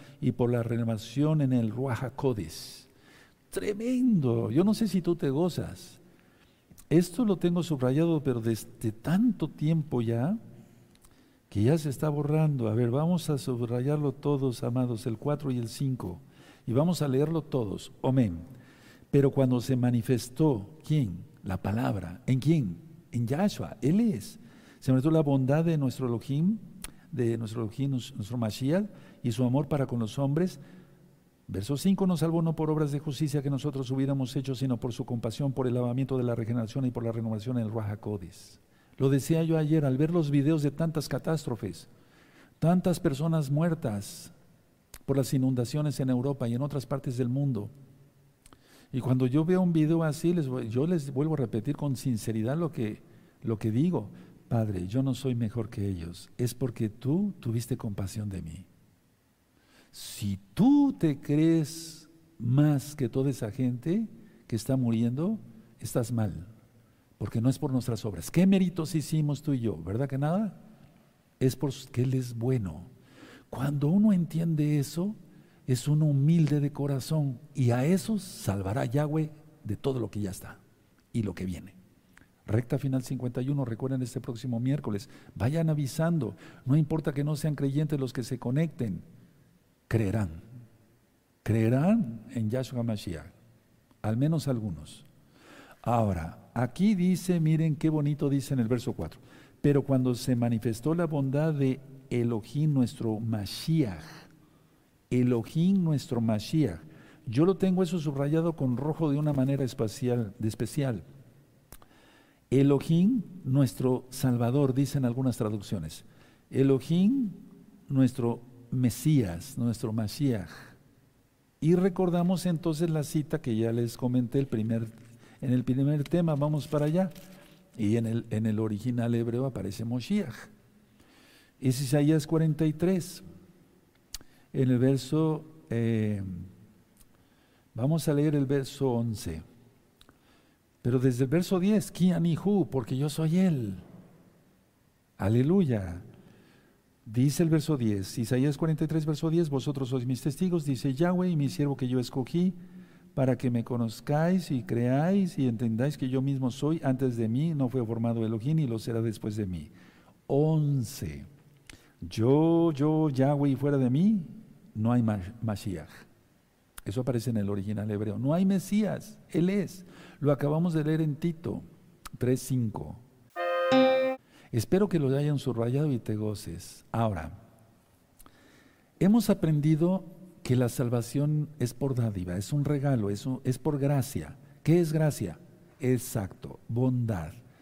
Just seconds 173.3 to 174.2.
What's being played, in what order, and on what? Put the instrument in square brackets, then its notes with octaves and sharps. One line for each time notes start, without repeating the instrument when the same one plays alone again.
[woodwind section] F4 C5 D#5
[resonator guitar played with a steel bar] C4